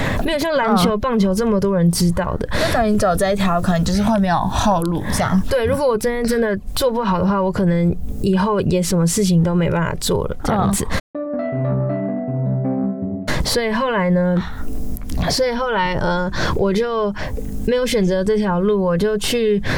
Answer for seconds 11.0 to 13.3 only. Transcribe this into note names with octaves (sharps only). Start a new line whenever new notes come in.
D4 D5
B3
E5
C3
D5
G3
D4 E5
B3
C3
G3
C4
G3
F#2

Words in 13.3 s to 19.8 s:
所以后来呢？所以后来，呃，我就没有选择这条路，我就去，